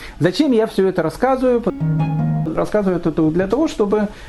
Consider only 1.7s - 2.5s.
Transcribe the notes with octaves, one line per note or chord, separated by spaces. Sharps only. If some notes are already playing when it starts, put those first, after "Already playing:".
Already playing: C#4
D#3
D#3 G#5
A#3